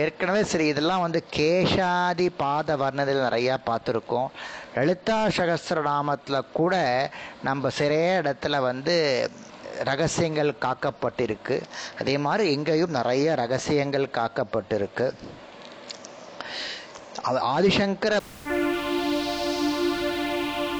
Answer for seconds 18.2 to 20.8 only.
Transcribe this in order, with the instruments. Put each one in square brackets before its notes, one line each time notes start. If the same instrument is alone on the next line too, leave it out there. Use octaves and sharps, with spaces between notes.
[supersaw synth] D4 F4